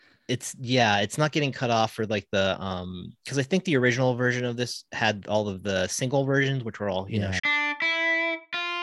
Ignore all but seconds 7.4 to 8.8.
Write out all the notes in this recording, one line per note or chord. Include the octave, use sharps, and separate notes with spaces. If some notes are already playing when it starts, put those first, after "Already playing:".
D4
E4
F4